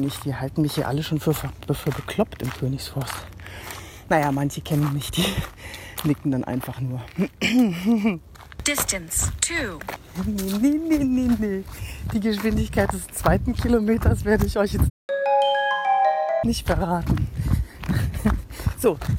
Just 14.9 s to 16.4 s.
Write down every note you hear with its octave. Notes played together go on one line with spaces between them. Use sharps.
C#5
G#5
G7
G#6
C6
G5
D#5
E5